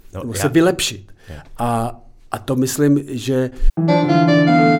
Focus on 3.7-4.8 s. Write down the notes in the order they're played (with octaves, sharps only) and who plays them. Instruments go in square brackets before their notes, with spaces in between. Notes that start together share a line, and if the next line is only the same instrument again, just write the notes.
[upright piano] E3
[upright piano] F3 [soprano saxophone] D4
[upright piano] D3
[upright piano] E3 [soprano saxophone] F4
[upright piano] D3 [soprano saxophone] D5
[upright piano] B3 [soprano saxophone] F5
[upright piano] A3